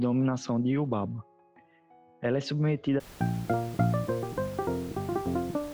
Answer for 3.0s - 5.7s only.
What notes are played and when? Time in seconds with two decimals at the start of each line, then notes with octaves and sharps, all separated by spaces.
3.21 A#1 G5
3.50 A#2 A#3 F5
3.79 A#1 F5
3.94 D5
4.08 A#2 A#3 C5
4.23 G4
4.38 G1 C5
4.59 G4
4.67 F2 C3 F3 A#4
4.96 G1 G4
5.09 F4
5.16 G4
5.26 F2 C3 F3
5.35 F4
5.55 D4